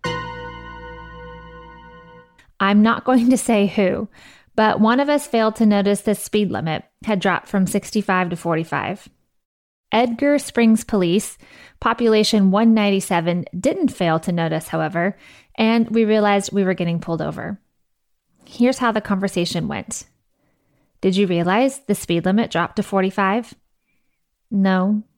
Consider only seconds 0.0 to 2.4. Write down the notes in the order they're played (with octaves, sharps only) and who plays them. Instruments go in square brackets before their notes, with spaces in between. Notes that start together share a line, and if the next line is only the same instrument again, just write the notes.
[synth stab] A#1 E3 B4 A#5 C6 F#6